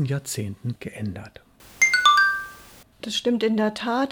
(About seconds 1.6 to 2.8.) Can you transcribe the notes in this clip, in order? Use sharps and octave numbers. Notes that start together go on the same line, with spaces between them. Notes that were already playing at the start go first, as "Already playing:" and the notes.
C7
F#6
D6
G6